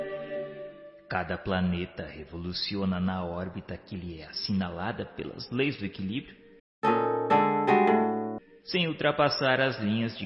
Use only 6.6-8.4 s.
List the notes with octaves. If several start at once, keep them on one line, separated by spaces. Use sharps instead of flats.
A#2 C#4 D#4 A4
D3 G#3 D4 A4
G3 G#3 F#4
A2